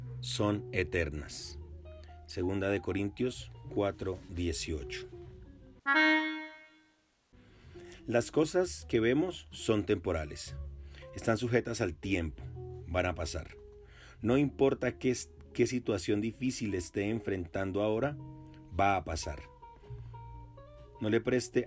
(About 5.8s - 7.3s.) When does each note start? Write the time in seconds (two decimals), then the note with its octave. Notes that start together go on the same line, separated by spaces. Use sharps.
5.87 C#4
5.95 D#4